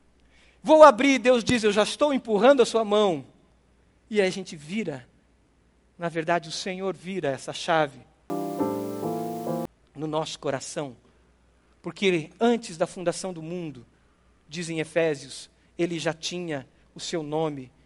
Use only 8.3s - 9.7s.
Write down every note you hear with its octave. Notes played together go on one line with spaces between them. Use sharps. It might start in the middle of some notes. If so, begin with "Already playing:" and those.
Already playing: E3 G3 D4 F4
A2 G3 D4 A4 C5
E3 A#3 F4 A4
E3 A#3 F4 C5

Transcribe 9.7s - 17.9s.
no nosso coração porque antes da fundação do mundo, dizem Efésios, ele já tinha o seu nome,